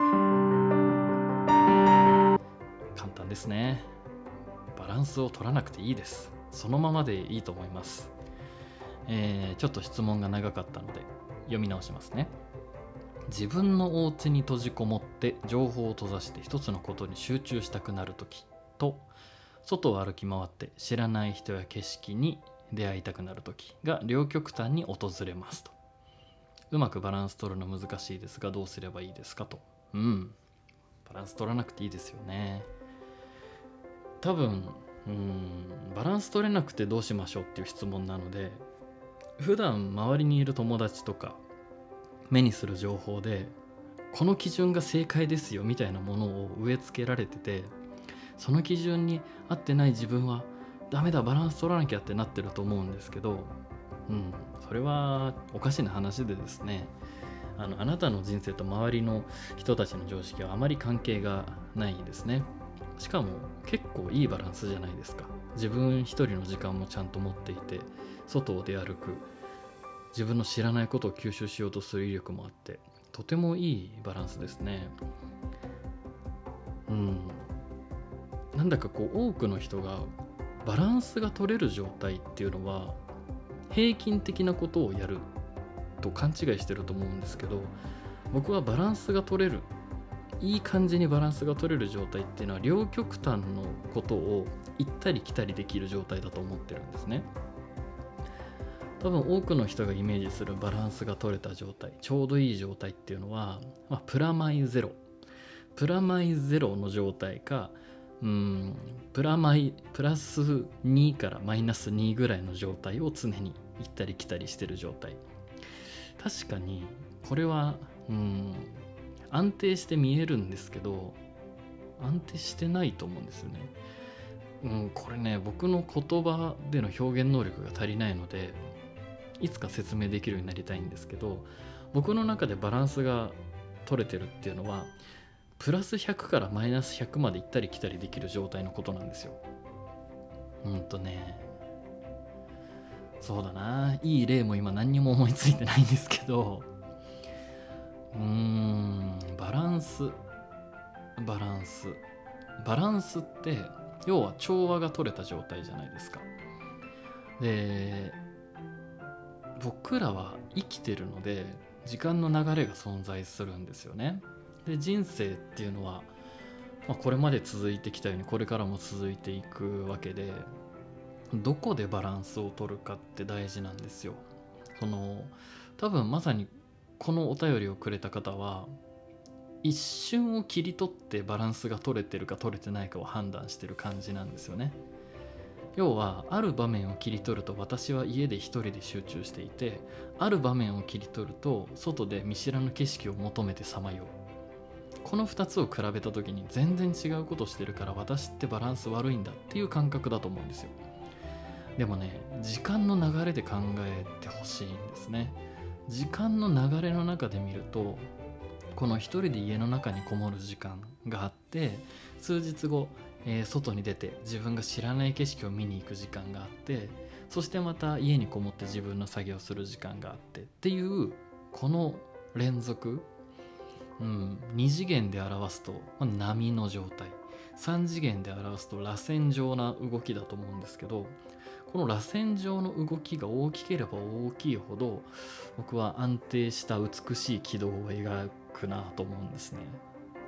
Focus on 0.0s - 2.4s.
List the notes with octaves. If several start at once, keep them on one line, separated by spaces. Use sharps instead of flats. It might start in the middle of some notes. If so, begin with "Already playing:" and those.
Already playing: D4 C6
G3
C3
C3
D4
G3
C3
C3
D4 A#5
G3
C3 A#5
C3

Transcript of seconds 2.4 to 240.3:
簡単ですね。バランスを取らなくていいです。そのままでいいと思います。えー、ちょっと質問が長かったので読み直しますね。自分のお家に閉じこもって情報を閉ざして一つのことに集中したくなる時と外を歩き回って知らない人や景色に出会いたくなる時が両極端に訪れますと。うまくバランス取るの難しいですがどうすればいいですかと。うん。バランス取らなくていいですよね。多分うんバランス取れなくてどうしましょうっていう質問なので普段周りにいる友達とか目にする情報でこの基準が正解ですよみたいなものを植え付けられててその基準に合ってない自分はダメだバランス取らなきゃってなってると思うんですけどうんそれはおかしな話でですね。あのあなたの人生と周りの人たちの常識はあまり関係がないですね。しかも結構いいバランスじゃないですか。自分一人の時間もちゃんと持っていて外を出歩く。自分の知らないことを吸収しようとする威力もあって。とてもいいバランスですね。うん。なんだかこう多くの人がバランスが取れる状態っていうのは平均的なことをやる。と勘違いしてると思うんですけど僕はバランスが取れる。いい感じにバランスが取れる状態っていうのは両極端のことを行ったり来たりできる状態だと思ってるんですね。多分多くの人がイメージするバランスが取れた状態ちょうどいい状態っていうのは、まあ、プラマイゼロ。プラマイゼロの状態かうんプラマイプラス 2からマイナス2ぐらいの状態を常に行ったり来たりしてる状態。確かにこれはうん安定して見えるんですけど安定してないと思うんですよね。うん、これね僕の言葉での表現能力が足りないのでいつか説明できるようになりたいんですけど僕の中でバランスが取れてるっていうのは プラス100からマイナス100まで行ったり来たりできる状態のことなんですよ。うんとねそうだな。いい例も今何にも思いついてないんですけど。うーんバランス。バランス。バランスって要は調和が取れた状態じゃないですか。で僕らは生きてるので時間の流れが存在するんですよね。で人生っていうのは、まあ、これまで続いてきたようにこれからも続いていくわけでどこでバランスを取るかって大事なんですよ。その多分まさにこのお便りをくれた方は一瞬を切り取ってバランスが取れてるか取れてないかを判断してる感じなんですよね。要はある場面を切り取ると私は家で一人で集中していてある場面を切り取ると外で見知らぬ景色を求めてさまよう。この2つを比べた時に全然違うことしてるから私ってバランス悪いんだっていう感覚だと思うんですよ。でもね時間の流れで考えてほしいんですね。時間の流れの中で見るとこの一人で家の中にこもる時間があって数日後、えー、外に出て自分が知らない景色を見に行く時間があってそしてまた家にこもって自分の作業する時間があってっていうこの連続、うん、2次元で表すと、まあ、波の状態。3次元で表すと螺旋状な動きだと思うんですけど この螺旋状の動きが大きければ大きいほど僕は安定した美しい軌道を描くなと思うんですね。